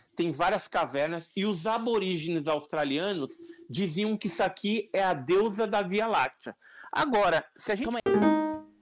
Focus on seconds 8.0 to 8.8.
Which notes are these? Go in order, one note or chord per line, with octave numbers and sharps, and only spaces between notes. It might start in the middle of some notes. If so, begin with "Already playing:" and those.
G4
G#3
D#4